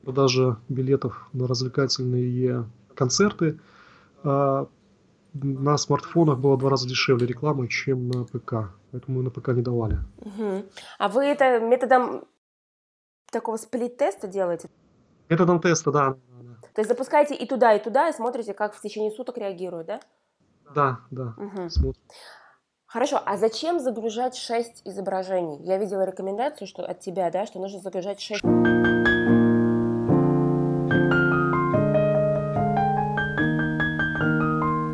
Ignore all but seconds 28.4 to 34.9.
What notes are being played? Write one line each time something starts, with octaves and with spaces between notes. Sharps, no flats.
A#2 F3 A#3 D#4
G6
G6
G#6
A#2 F3 A#3 D#4
D3 F3 C4
D3 F3 C4 G6
F6
D#6
C6
D3 G#3 D4 D#5
D#5
D#5
D#5
D3 G#3 D4 F5
G5
G#5
G6
D#3 A#3 D#4 G#6
G6
G#6
G6
G6
D#3 A#3 D#4 F6
D#6
C6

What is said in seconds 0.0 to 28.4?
продажа билетов на развлекательные концерты. А на смартфонах было в два раза дешевле рекламы, чем на ПК. Поэтому мы на ПК не давали. Угу. А вы это методом такого сплит-теста делаете? Методом теста, да. То есть запускаете и туда, и туда, и смотрите, как в течение суток реагируют, да? Да, да. Угу. Хорошо, а зачем загружать 6 изображений? Я видела рекомендацию что от тебя, да, что нужно загружать 6,